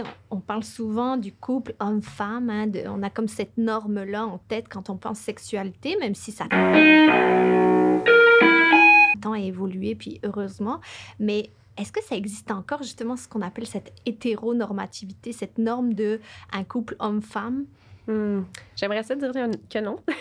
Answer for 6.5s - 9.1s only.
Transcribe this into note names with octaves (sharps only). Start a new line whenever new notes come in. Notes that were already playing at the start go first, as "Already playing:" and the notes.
F#2
D#4
B1
A#4
E4
G#5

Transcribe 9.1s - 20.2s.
tend à évoluer, puis heureusement. Mais est-ce que ça existe encore justement ce qu'on appelle cette hétéronormativité, cette norme de un couple homme-femme? Hmm. J'aimerais ça dire que non,